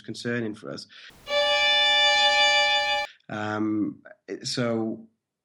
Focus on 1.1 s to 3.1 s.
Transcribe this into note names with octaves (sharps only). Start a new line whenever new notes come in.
D5 G#5